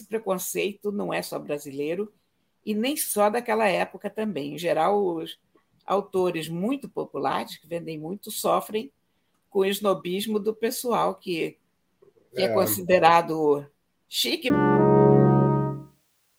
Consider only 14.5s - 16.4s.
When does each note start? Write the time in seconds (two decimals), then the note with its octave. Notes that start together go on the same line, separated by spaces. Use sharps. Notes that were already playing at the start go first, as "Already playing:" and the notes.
Already playing: C#2 C#3 F#3 D4
14.78 D#4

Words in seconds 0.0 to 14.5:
preconceito não é só brasileiro e nem só daquela época também. Em geral, os autores muito populares, que vendem muito, sofrem com o esnobismo do pessoal que, que é. é considerado chique,